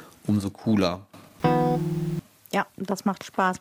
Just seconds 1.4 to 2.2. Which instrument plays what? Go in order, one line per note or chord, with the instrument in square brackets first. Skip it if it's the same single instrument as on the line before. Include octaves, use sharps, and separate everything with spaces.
[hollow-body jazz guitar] D#3 F3 [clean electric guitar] B3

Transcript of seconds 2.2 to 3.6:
Ja, das macht Spaß.